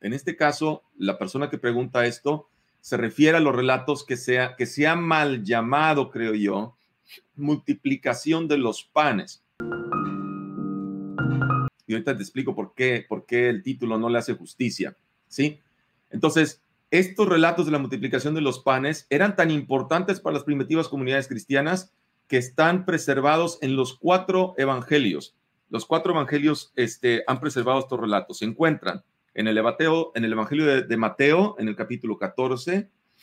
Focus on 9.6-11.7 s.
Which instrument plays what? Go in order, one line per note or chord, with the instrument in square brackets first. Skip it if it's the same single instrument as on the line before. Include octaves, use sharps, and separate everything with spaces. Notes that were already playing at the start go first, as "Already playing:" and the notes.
Already playing: [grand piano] D#3 A#3 F4 F6
F6
D#3 G3 A#3 D4 D#6
D#3 G3 A#3 D4
C3 D#3 A#3 F6
F6
D#6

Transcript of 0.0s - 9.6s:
En este caso, la persona que pregunta esto se refiere a los relatos que, sea, que se ha mal llamado, creo yo, multiplicación de los panes.